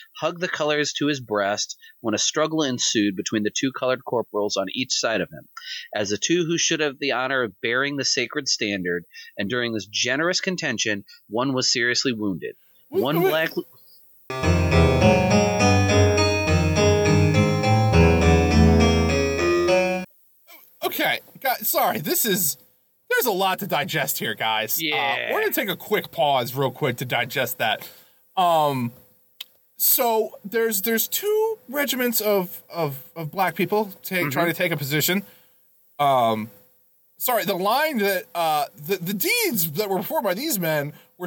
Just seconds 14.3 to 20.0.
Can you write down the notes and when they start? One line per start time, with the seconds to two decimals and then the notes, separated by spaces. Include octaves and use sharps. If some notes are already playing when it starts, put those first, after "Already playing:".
Already playing: C3
14.43 F2 D#3
14.72 E2 C3
15.01 G#2 F#3
15.30 G#2 G#3
15.59 G2 B3
15.89 F#2 G#3
16.18 D#4
16.47 F2 D#3
16.76 F#2 G#3
17.05 G2 D#3
17.34 G#2 C4
17.63 A2 C4
17.92 E2 F#3
18.22 E2 D3
18.51 E2 A3
18.80 A#3
19.09 C#3
19.38 F2
19.68 F#3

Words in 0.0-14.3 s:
hugged the colors to his breast when a struggle ensued between the two colored corporals on each side of him. As the two who should have the honor of bearing the sacred standard, and during this generous contention, one was seriously wounded. One black.